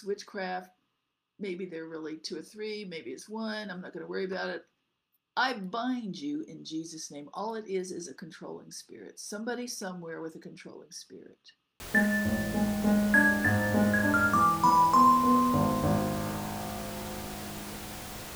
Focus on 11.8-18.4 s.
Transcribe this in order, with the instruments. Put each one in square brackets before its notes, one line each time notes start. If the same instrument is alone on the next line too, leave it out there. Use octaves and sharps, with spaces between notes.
[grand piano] G#3 [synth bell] A6
[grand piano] A1
G#3
G#3
[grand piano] D4 [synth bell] G#6
[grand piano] G#2 [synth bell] A6
[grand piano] G#3
[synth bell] G#6
[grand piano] D4
[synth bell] F6
[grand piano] E3 [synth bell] D6
[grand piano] E3 [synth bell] B5
[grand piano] B3 [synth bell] C6
[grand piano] B3
G#1
G#1